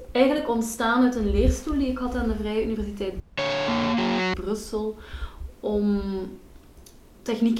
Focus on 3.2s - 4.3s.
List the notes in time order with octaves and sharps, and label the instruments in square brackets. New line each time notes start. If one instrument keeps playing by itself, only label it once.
[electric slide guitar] D3 C#5
A#3
F#3